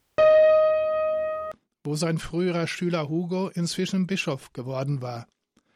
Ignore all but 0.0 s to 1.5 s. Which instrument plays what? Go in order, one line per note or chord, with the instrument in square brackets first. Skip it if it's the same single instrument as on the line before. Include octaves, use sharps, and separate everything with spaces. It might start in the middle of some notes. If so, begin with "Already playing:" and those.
[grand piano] D#5